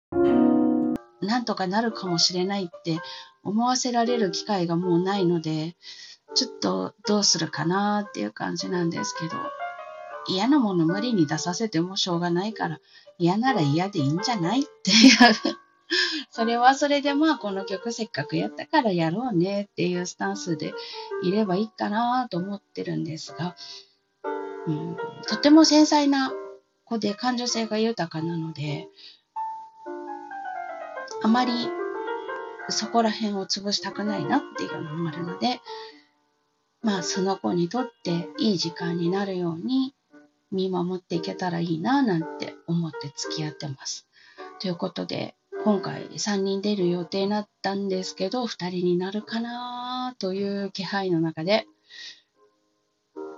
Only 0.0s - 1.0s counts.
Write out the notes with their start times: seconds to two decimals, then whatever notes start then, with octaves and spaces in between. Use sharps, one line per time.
0.12 C#4 F4
0.28 B3 D#4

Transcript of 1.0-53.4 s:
なんとかなるかもしれないって思わせられる機会がもうないので、ちょっとどうするかなっていう感じなんですけど、嫌なもの無理に出させてもしょうがないから、嫌なら嫌でいいんじゃないっていう。それはそれでまあこの曲せっかくやったからやろうねっていうスタンスでいればいいかなと思ってるんですが、うん、とても繊細な子で感受性が豊かなので、あまりそこら辺を潰したくないなっていうのもあるので、まあその子にとっていい時間になるように見守っていけたらいいななんて思って付き合ってます。ということで、今回3人出る予定になったんですけど、2人になるかなという気配の中で、